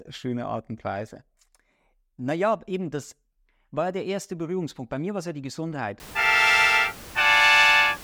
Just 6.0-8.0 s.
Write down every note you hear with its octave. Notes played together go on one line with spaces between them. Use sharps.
G4 A4 A#4 E5 F5 A5
F4 D5 F#5 G#5 A5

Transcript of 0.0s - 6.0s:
schöne Art und Weise. Naja, eben das war ja der erste Berührungspunkt. Bei mir war es ja die Gesundheit